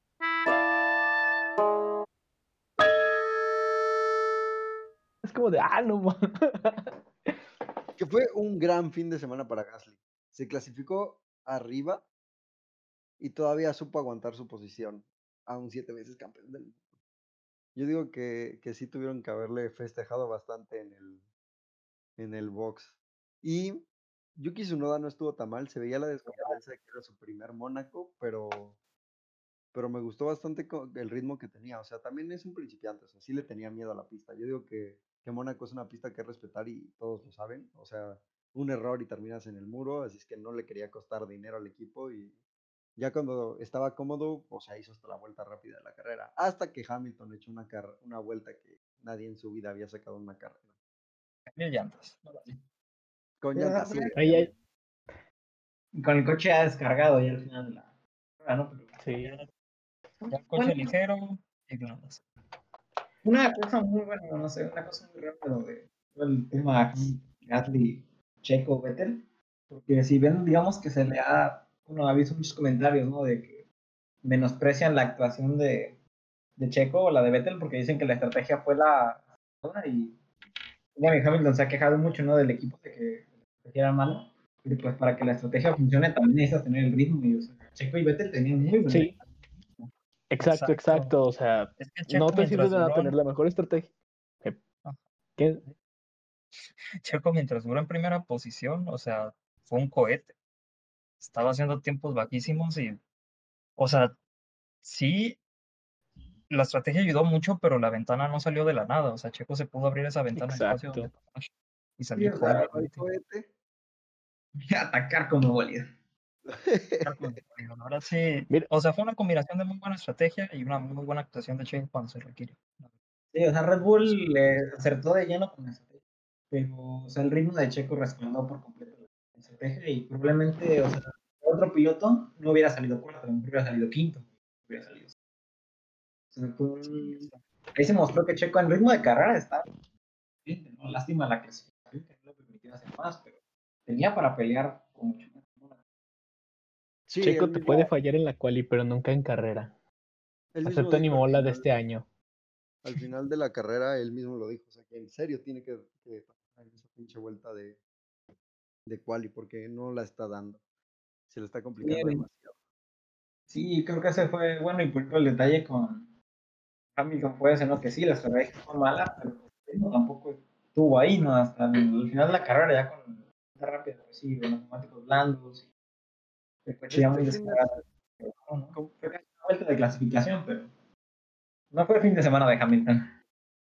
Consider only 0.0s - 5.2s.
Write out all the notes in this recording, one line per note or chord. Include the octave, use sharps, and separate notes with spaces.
E4
E4 D5 F5 A5
G#3
A4 D#5 G#6